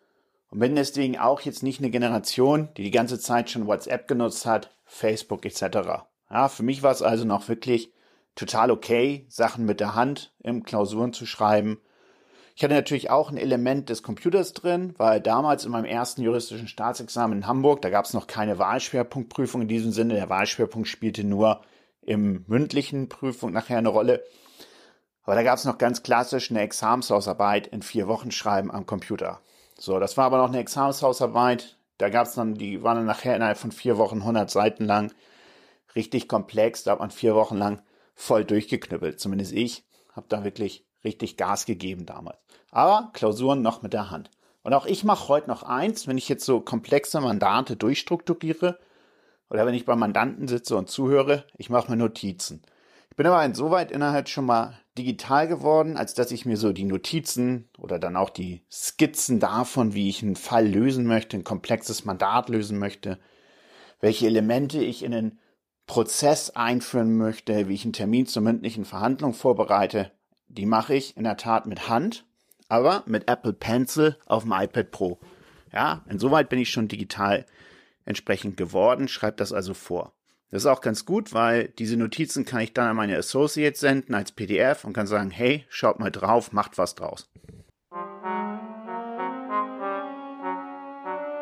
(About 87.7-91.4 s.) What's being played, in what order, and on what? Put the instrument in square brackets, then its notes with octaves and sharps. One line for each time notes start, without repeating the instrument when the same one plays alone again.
[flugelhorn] F3 [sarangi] G3
[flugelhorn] F#3 [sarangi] G#3
[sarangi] A3
[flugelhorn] F#3 [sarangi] A#3
[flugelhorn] F#3 [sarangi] C4
[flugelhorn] G#3
[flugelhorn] G3 [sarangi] C#4
[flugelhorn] F#3 [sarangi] C#4
[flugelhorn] F#3 [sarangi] D4